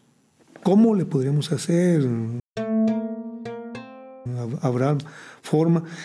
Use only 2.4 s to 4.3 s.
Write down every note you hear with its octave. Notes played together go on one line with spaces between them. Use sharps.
A3
A#3
A#3
C4